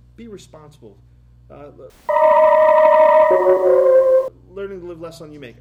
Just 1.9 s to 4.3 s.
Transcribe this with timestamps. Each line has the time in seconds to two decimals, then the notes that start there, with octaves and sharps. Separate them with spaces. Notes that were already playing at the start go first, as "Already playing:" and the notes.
2.09 D5 D#5 A#5 B5
3.30 F#4 C#5
3.67 C5